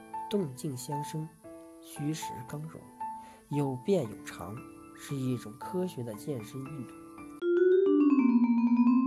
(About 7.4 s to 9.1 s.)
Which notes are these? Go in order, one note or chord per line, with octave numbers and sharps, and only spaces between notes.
F4
F#4
G4
D4
C#4
C4
A#3
B3
A#3
B3
A#3
B3
C4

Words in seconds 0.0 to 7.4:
动静相生，虚实刚柔，有变有常，是一种科学的健身运动。